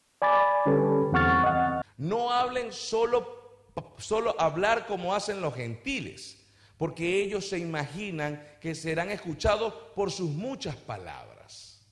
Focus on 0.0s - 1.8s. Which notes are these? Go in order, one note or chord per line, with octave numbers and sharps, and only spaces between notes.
D5 G#5 B5 D6 A6
D3 G3 C#4 G4 A4 B4
E2 C4 F#5 C#6 F6 A6
D#5 F#5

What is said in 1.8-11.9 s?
no hablen solo, solo hablar como hacen los gentiles, porque ellos se imaginan que serán escuchados por sus muchas palabras.